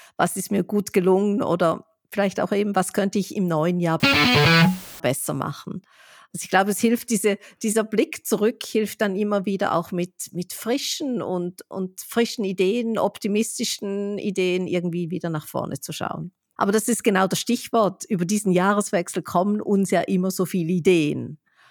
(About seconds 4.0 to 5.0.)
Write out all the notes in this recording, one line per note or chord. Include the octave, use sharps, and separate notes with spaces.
C#4
D3
B3
D3
E3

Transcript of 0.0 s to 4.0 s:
Was ist mir gut gelungen oder vielleicht auch eben, was könnte ich im neuen Jahr